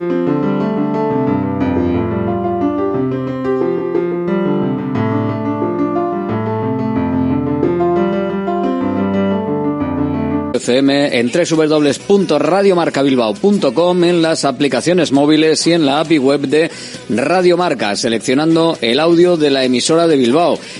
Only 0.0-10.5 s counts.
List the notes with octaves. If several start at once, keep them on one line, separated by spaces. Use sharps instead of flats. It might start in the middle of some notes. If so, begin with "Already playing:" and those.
Already playing: F3
C4
D3
G3
A3
D3
A3
C3
G2
G2
F2
F3
A2
G3
F4
F4
D4
G4
C3
C4
C4
G4
F3
F3
F3
F3
G3
D3
C3
C3
A2
D4
A3
D4
F3
D4
F4
G3
A2
A3
C3
A3
F2
C3
D3
D3
F3
F4
G3
G3
G3
F4
C4
G2
G3
G3
A3
D3
D4
F2
D3
A3
D4